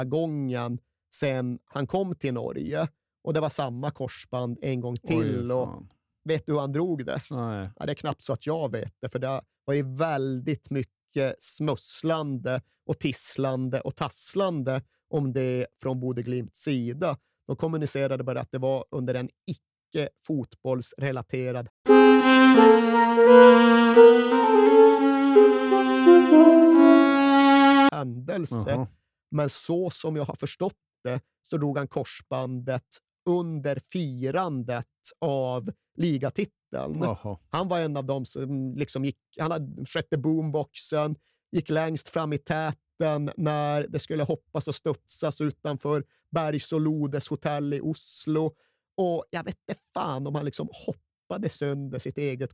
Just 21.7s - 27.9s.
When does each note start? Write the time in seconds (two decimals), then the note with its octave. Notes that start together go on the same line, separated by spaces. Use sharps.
21.88 C4 G#4
22.22 C4
22.57 A#3 A4
22.93 A#4
23.17 A#4
23.27 A#3 B4
23.96 B3 A#4
24.31 C4 A#4
24.44 A4
24.55 G#4
24.66 C#4 A4
25.01 C#4
25.35 C4 G#4
25.71 G4
26.06 F4
26.31 D#4
26.40 E4
26.76 C#4